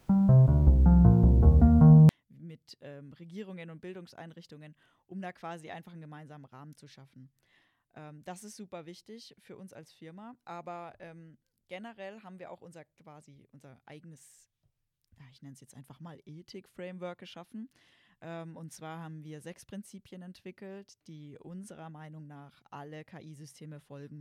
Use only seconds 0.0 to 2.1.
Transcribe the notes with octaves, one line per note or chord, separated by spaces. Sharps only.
G3
C3
D2
C2
F3
A#2
C2
D#2
A#3
D#3